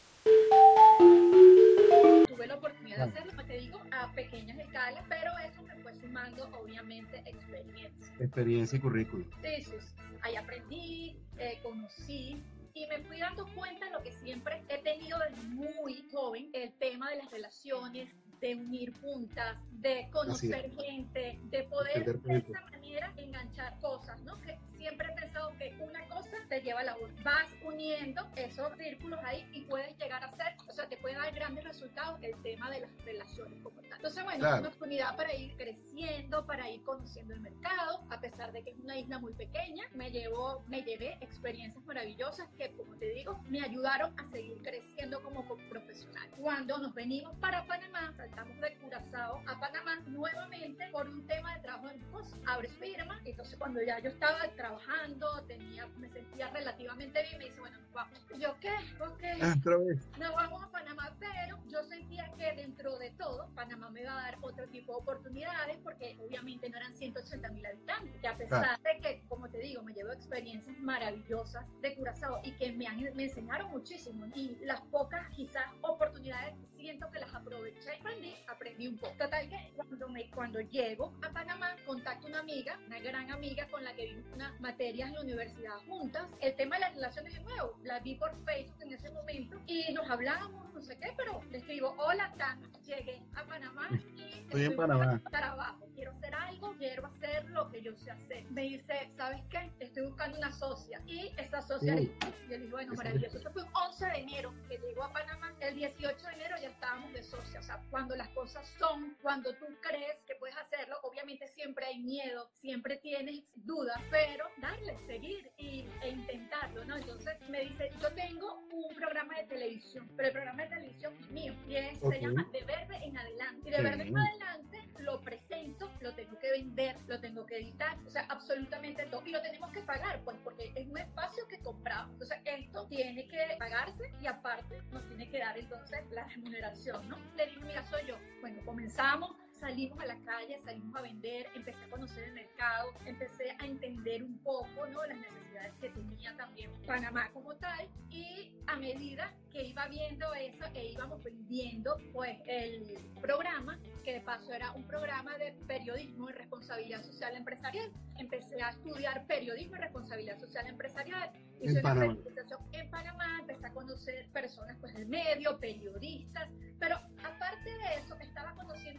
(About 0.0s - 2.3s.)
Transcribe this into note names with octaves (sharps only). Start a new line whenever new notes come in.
A4
G5
A5
F4
F#4
A4
G#4
F5
E4